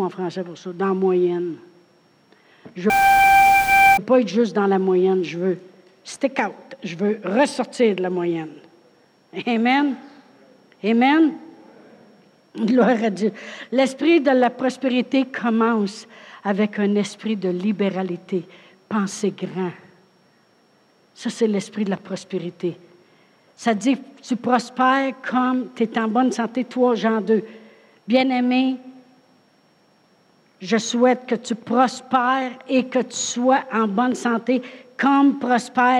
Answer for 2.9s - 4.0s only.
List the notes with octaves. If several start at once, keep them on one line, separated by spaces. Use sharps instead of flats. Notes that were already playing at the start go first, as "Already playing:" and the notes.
Already playing: G5
G5